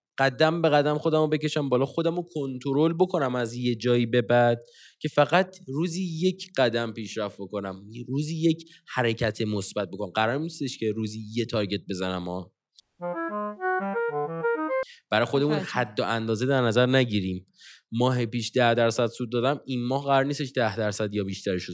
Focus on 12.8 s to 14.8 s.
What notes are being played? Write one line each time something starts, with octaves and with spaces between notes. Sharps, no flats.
F3
E4
G#3
F#4
G3
A#4
D3
E3
A#4
D#4
C5